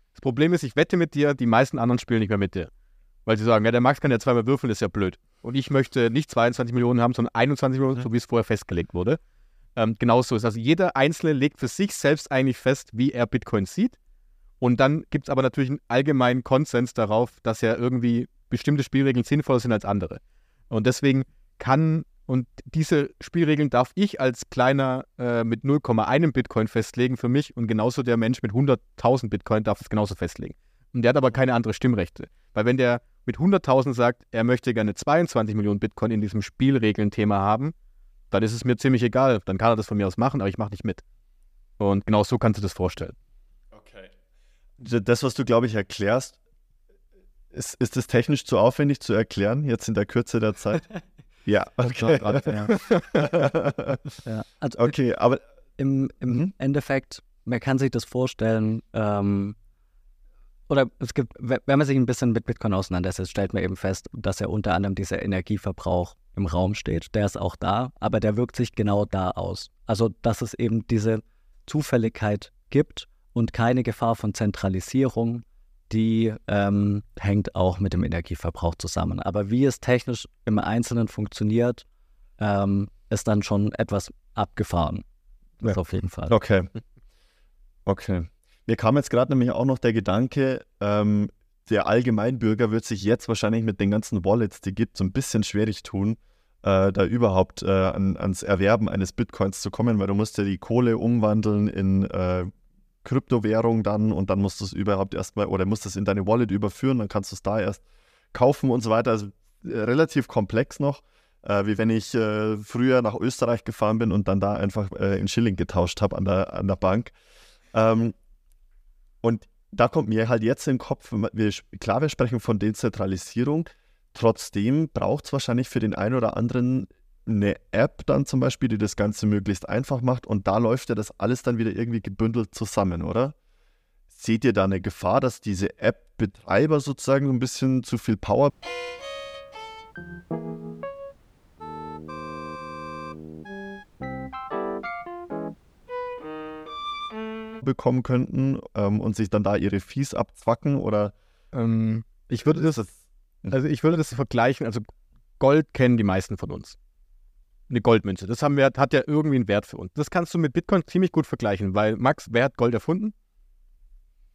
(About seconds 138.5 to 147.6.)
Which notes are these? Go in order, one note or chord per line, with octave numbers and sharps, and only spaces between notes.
F4 B4
C#5 D#5
A4
D#2 F3 G6
E3 A#3 G#4
C#5
D#2 A4
C5 D6
D#2
G3 G#5
C2 C4 B6
G5 C6 E6
G3 B3 E4 G4 A4 D5
F5 D6 F6 C7 C#7
F4
E3 G#3 C#4
B4
D#3
D6
A3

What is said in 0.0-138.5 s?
Das Problem ist, ich wette mit dir, die meisten anderen spielen nicht mehr mit dir. Weil sie sagen, ja, der Max kann ja zweimal würfeln, ist ja blöd. Und ich möchte nicht 22 Millionen haben, sondern 21 Millionen, Mhm. so wie es vorher festgelegt wurde. Ähm, genauso ist. Also jeder Einzelne legt für sich selbst eigentlich fest, wie er Bitcoin sieht. Und dann gibt es aber natürlich einen allgemeinen Konsens darauf, dass ja irgendwie bestimmte Spielregeln sinnvoller sind als andere. Und deswegen kann, und diese Spielregeln darf ich als kleiner äh, mit 0,1 Bitcoin festlegen für mich und genauso der Mensch mit 100.000 Bitcoin darf es genauso festlegen. Und der hat aber keine andere Stimmrechte. Weil wenn der mit 100.000 sagt, er möchte gerne 22 Millionen Bitcoin in diesem Spielregeln-Thema haben, dann ist es mir ziemlich egal. Dann kann er das von mir aus machen, aber ich mache nicht mit. Und genau so kannst du das vorstellen. Okay. Das, was du, glaube ich, erklärst, ist, ist das technisch zu aufwendig zu erklären, jetzt in der Kürze der Zeit? ja, okay. Ja. Also okay, aber im, im Mhm. Endeffekt, man kann sich das vorstellen, ähm, oder es gibt, we- wenn man sich ein bisschen mit Bitcoin auseinandersetzt, stellt man eben fest, dass ja unter anderem dieser Energieverbrauch im Raum steht. Der ist auch da, aber der wirkt sich genau da aus. Also, dass es eben diese Zufälligkeit gibt und keine Gefahr von Zentralisierung, die ähm, hängt auch mit dem Energieverbrauch zusammen. Aber wie es technisch im Einzelnen funktioniert, ähm, ist dann schon etwas abgefahren. Ja. auf jeden Fall. Okay. Okay. Mir kam jetzt gerade nämlich auch noch der Gedanke, ähm, der Allgemeinbürger wird sich jetzt wahrscheinlich mit den ganzen Wallets, die gibt, so ein bisschen schwierig tun, äh, da überhaupt äh, an, ans Erwerben eines Bitcoins zu kommen, weil du musst ja die Kohle umwandeln in äh, Kryptowährung dann und dann musst du es überhaupt erstmal oder musst es in deine Wallet überführen, dann kannst du es da erst kaufen und so weiter. Also äh, relativ komplex noch, äh, wie wenn ich äh, früher nach Österreich gefahren bin und dann da einfach äh, in Schilling getauscht habe an der, an der Bank. Ähm, und da kommt mir halt jetzt in den Kopf, wir, klar, wir sprechen von Dezentralisierung, trotzdem braucht es wahrscheinlich für den einen oder anderen eine App dann zum Beispiel, die das Ganze möglichst einfach macht und da läuft ja das alles dann wieder irgendwie gebündelt zusammen, oder? Seht ihr da eine Gefahr, dass diese App-Betreiber sozusagen so ein bisschen zu viel Power